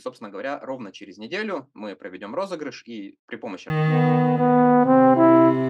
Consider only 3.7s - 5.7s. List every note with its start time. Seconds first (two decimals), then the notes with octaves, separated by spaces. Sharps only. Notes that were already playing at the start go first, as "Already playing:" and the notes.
Already playing: D#3
3.90 B3
4.38 B3
4.85 C3 C4
5.16 E4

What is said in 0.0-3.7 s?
собственно говоря, ровно через неделю мы проведем розыгрыш и при помощи